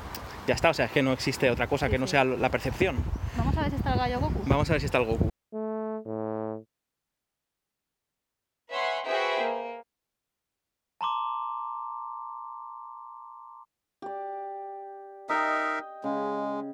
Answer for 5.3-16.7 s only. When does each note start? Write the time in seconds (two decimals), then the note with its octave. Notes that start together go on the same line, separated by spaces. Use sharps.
5.53 A3
6.05 A2
8.70 B4 C#5 E5 F#5 G#5 C6
9.05 F#4 G#4 B4 C5 E5 G5
9.41 A#3
11.01 A5 A#5 C6 D6
14.02 G4 D5
15.29 D#4 A#4 D#5 E5 G5
16.04 C#3 G#3